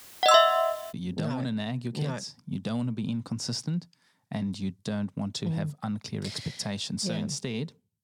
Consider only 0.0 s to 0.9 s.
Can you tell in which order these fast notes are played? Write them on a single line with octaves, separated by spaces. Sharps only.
F#5 D#5 E6 C6 E5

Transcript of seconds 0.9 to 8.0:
You don't No. want to nag your No. kids. You don't want to be inconsistent, and you don't want to have unclear expectations. So Mm. Yeah. instead,